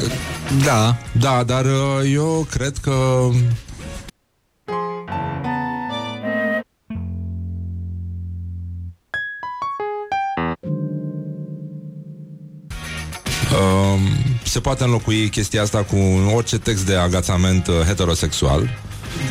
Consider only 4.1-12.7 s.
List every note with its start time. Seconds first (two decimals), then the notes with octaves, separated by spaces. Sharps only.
4.68 F3 G#4 C6
5.08 F#1 E2 C#3 A5
5.44 B3 A5 A#5
5.87 A2 D5 D6
6.22 A3 A#3 C4 D#5
6.90 F2 A3
9.14 G#6
9.43 B5
9.62 C#6
9.80 G#4
10.12 G5
10.37 E2
10.63 D3 D#3 F#3 G#3 C5